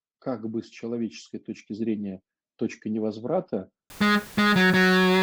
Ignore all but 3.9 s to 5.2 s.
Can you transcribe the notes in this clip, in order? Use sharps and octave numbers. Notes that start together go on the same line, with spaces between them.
G#3
G#3
F#3
F#3